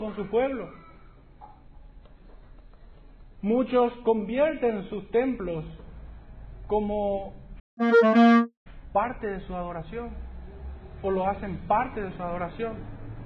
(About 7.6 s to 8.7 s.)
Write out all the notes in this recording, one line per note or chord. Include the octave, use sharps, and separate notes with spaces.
A#3
A#4
A3
A#3